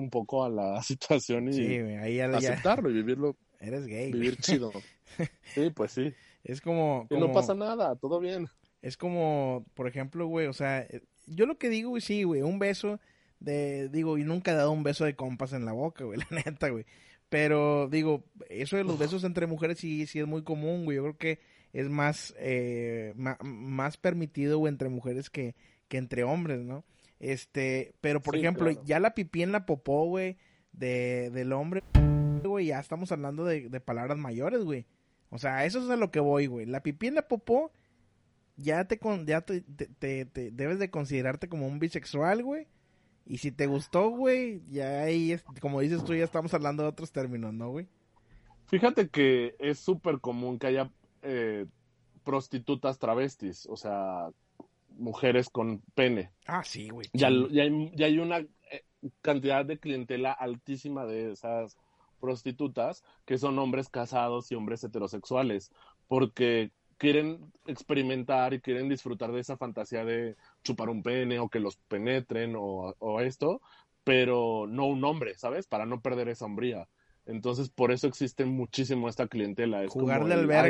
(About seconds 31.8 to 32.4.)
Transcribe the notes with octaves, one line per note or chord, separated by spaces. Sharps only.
D3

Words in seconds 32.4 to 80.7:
güey, ya estamos hablando de, de palabras mayores, güey. O sea, eso es a lo que voy, güey. La pipí en la popó, ya te, con, ya te, te, te- te- debes de considerarte como un bisexual, güey. Y si te gustó, güey, ya ahí, es, como dices tú, ya estamos hablando de otros términos, ¿no, güey? Fíjate que es súper común que haya eh, prostitutas travestis, o sea, mujeres con pene. Ah, sí, güey. Ya, ya, hay, ya hay una eh, cantidad de clientela altísima de esas prostitutas que son hombres casados y hombres heterosexuales, porque quieren experimentar y quieren disfrutar de esa fantasía de chupar un pene o que los penetren o, o esto, pero no un hombre, ¿sabes? Para no perder esa hombría. Entonces, por eso existe muchísimo esta clientela. Es Jugar como de albergue,